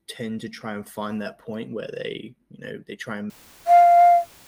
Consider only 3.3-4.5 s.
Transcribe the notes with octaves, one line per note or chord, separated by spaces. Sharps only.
F5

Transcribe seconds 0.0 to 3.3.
tend to try and find that point where they you know they try and